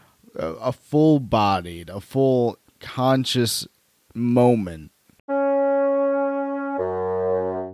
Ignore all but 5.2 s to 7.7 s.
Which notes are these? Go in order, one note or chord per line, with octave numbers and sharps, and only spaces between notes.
C#4
F#2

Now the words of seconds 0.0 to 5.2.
a full bodied, a full conscious moment